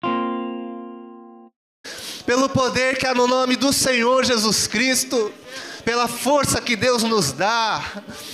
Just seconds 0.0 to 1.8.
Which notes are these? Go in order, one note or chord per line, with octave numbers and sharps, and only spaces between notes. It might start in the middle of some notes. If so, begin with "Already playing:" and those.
A#3 C4 F4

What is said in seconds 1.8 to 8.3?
pelo poder que há no nome do Senhor Jesus Cristo, pela força que Deus nos dá,